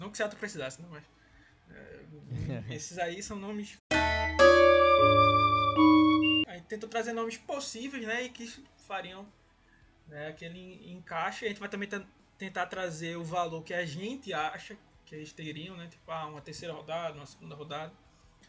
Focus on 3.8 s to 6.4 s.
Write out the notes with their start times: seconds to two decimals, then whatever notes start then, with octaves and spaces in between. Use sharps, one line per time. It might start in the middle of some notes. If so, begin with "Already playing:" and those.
3.91 D#2 A3 D#4 F#6 B6
4.39 F4 C#5 D5 D6 D#6 G#6
4.98 G#2 D4
5.76 D#4 B5 C#6
6.22 F7